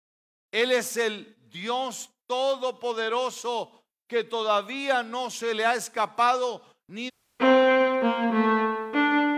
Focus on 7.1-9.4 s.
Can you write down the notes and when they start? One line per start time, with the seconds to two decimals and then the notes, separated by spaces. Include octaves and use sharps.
7.40 C4
8.02 A#3
8.33 A3
8.94 D4